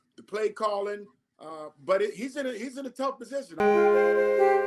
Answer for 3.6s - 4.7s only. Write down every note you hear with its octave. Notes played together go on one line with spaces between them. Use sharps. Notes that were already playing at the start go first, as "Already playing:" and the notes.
Already playing: G#3 G5
F4
C5
C5
G4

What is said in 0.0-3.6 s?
the play calling. Uh, but it, he's in a he's in a tough position.